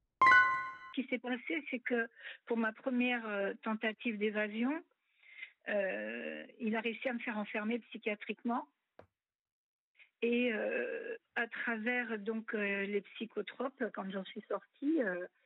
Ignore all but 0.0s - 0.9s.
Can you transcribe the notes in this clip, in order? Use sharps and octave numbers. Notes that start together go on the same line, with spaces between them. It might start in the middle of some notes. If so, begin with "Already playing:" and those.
C6 F#6 B6